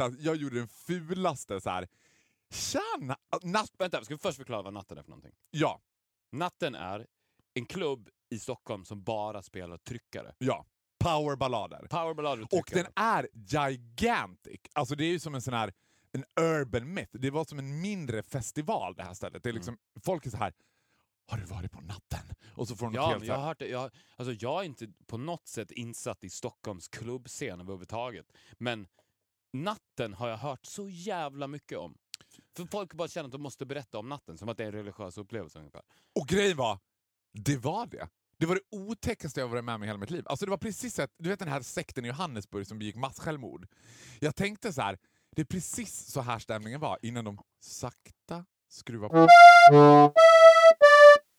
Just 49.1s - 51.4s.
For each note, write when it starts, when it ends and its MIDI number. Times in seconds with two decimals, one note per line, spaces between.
49.11 49.25 52
49.28 49.67 77
49.69 50.05 50
50.17 50.70 76
50.83 51.15 74